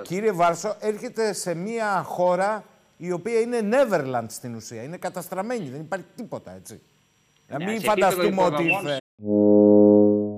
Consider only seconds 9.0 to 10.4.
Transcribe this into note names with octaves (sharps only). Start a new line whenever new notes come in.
G#2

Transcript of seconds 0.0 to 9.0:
κύριε Βάρσο, έρχεται σε μια χώρα η οποία είναι Neverland στην ουσία. Είναι καταστραμμένη, δεν υπάρχει τίποτα, έτσι. Να Ναι, μην σε επίπεδο φανταστούμε ότι υποδομών ήρθε...